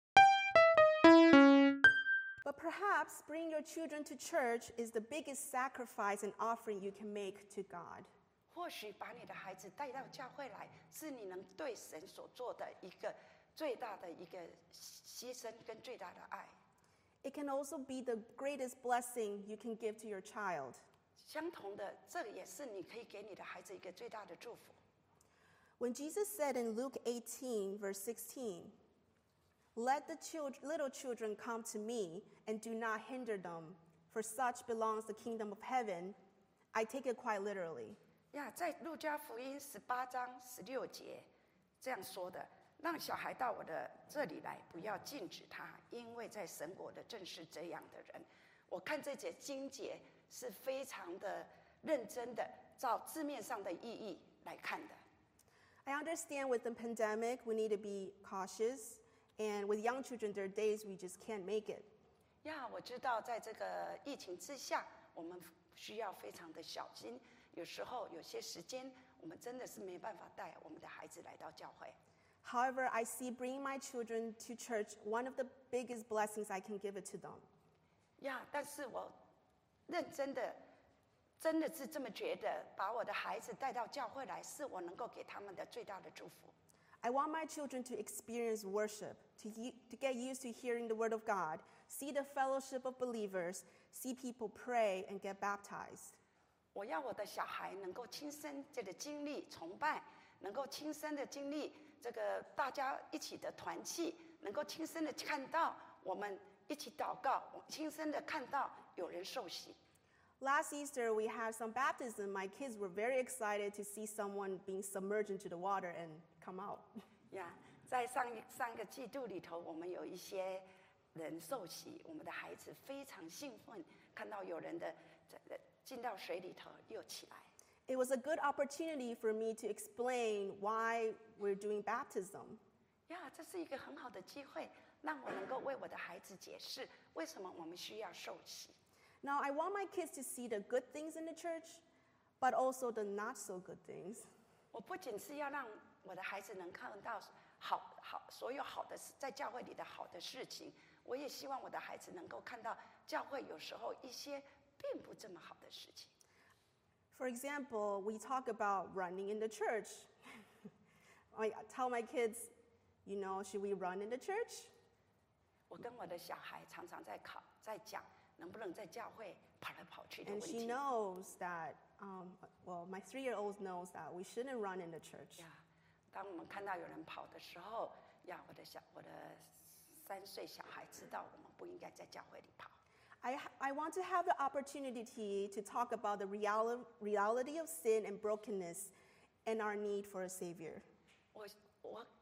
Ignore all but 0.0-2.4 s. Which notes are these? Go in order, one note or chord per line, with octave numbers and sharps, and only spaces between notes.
G5
E5
D#5
E4
C#4
G6